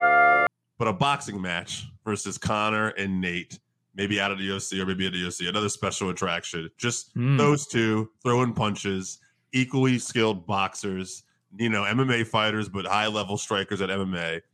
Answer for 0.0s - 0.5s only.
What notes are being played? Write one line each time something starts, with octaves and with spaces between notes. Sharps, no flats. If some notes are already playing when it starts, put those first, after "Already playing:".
Already playing: D2 D5 F5
F3